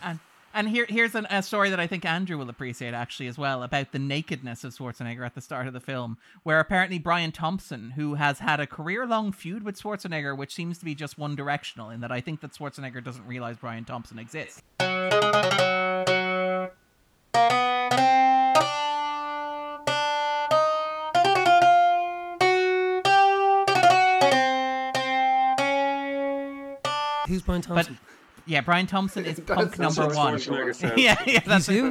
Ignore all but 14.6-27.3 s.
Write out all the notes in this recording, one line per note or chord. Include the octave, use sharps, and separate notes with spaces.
F#3
G#3
G#3
G#3
F#3
G3
F#3
F#3
A#3
B3
B3
C4
D#4
D4
D4
D#4
F4
G4
F#4
F4
F4
F#4
G4
G4
F#4
F4
F#4
C#4
C4
C4
C#4
D4